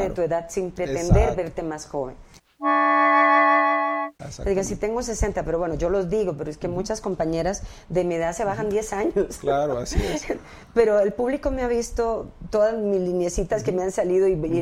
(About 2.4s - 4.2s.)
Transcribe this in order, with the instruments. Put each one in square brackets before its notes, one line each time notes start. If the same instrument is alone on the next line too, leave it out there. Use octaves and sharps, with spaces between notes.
[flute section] D4 E5 G#5 C#6